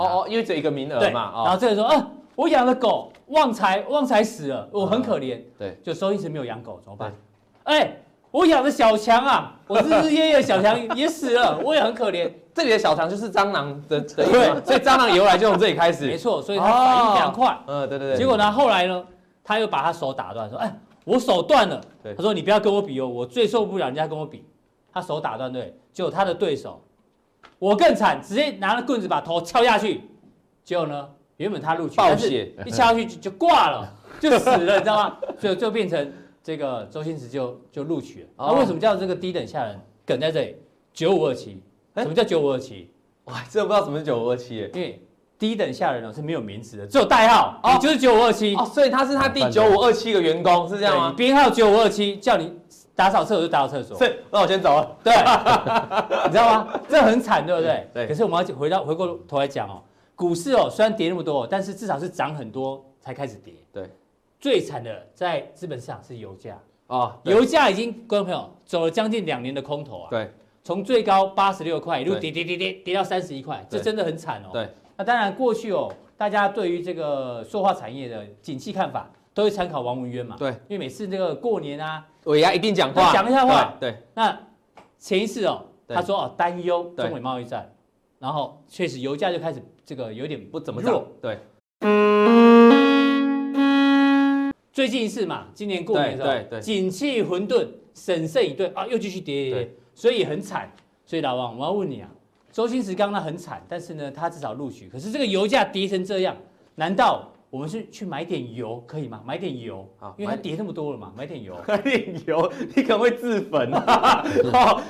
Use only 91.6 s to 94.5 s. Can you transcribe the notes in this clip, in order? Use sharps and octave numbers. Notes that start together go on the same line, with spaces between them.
G#3
A#3
C#4
C#4